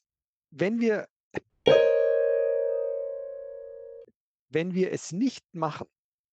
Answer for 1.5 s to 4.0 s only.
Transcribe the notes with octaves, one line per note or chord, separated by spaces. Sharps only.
A#4 C5 C#5 D#5